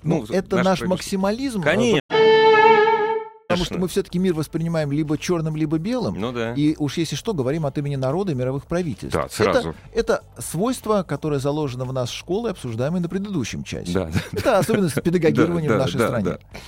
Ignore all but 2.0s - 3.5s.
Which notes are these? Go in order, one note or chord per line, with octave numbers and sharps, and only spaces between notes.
A4